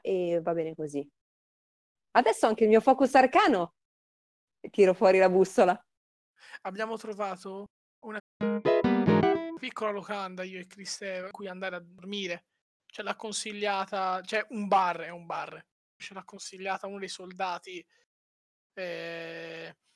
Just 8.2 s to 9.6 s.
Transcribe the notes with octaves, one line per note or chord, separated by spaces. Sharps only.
G#3 A#4
F4 G#4 B4 D#5 E5
G3 A#3 B3 B4
G#2 E3 F#3 G#3 D4 A#4
E4 G4 E5 F#5
E4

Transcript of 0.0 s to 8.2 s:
e va bene così. Adesso anche il mio focus arcano. Tiro fuori la bussola. Abbiamo trovato una